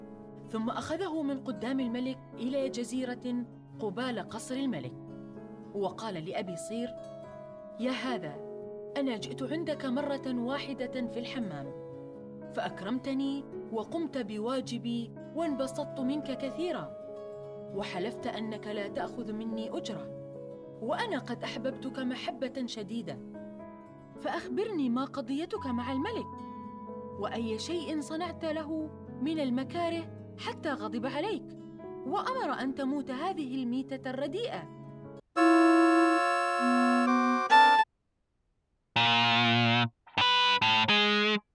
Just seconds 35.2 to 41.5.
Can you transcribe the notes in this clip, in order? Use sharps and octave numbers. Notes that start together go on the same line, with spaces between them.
E4 F4 C#5 E6
B3
F#4 C5 D6
C4 D4 A#4 A5
A#2
G2 B4
A2
G#3